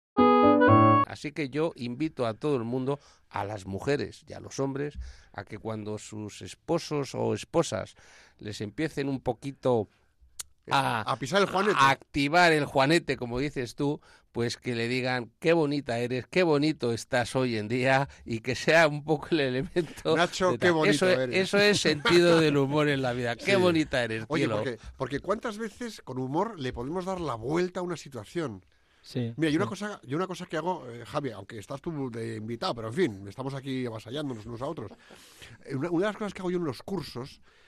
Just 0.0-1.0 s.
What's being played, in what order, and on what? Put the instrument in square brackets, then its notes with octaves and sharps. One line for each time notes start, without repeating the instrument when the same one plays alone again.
[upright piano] B3 [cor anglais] G#4
[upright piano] D4
[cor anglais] B4
[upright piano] A2 [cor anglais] C#5